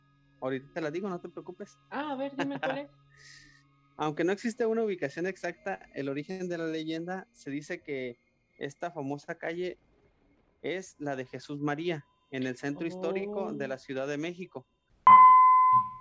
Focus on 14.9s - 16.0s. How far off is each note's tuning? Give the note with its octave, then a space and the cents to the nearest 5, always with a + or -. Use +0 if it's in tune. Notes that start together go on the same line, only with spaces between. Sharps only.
C6 -45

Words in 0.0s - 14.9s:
Ahorita te la digo, no te preocupes. Ah, a ver, dime cuál es. Aunque no existe una ubicación exacta, el origen de la leyenda se dice que esta famosa calle es la de Jesús María, en el centro histórico de la oh. Ciudad de México,